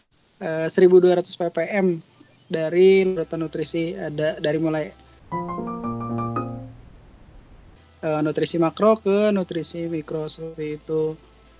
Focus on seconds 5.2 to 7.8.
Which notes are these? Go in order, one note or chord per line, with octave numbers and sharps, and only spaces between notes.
F3 B5
C6
A#3
D6
A#2 D6
D6
A#2
D6
C4 D#6